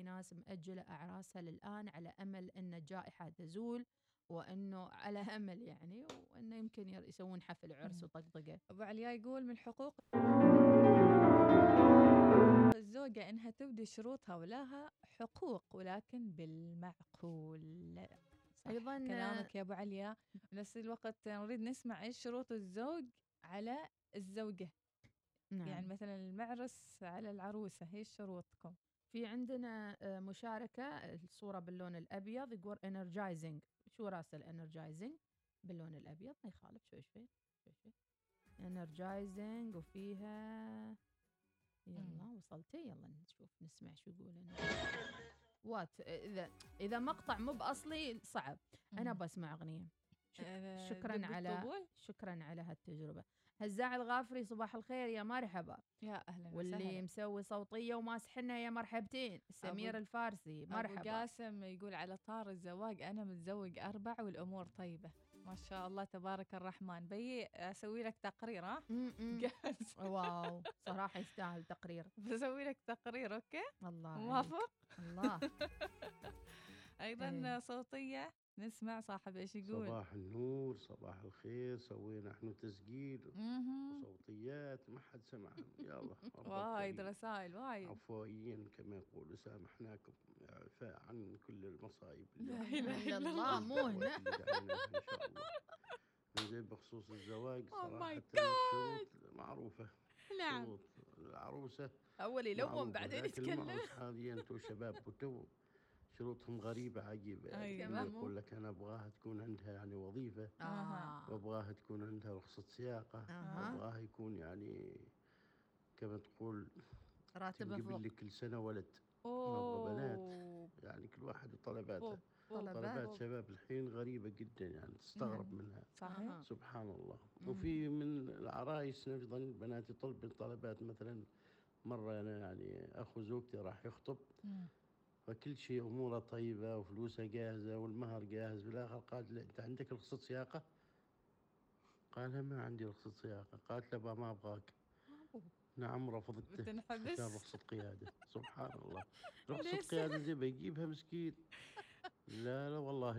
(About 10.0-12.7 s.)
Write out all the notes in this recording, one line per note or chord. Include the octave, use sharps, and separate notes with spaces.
A#2 A#3 C4
B3 C#4
F3 C4 D4
C#4 D#4
A#2
G#4
G4
F3 F#4
F4
F2 D4 E4
E4
F2 D#4 F4
C4
E3 B3 C#4
C3
A#2 A3 B3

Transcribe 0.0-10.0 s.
ناس مأجلة أعراسها للآن على أمل أن الجائحة تزول وأنه على أمل يعني وأنه يمكن يسوون حفل عرس مم. وطقطقة أبو عليا يقول من حقوق